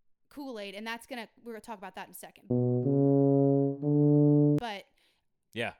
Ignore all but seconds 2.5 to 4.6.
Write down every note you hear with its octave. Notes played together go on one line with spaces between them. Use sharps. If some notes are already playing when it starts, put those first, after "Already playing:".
Already playing: B2
C#3
D3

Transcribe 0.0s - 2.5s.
Kool Aid, and that's gonna we're gonna talk about that in a second.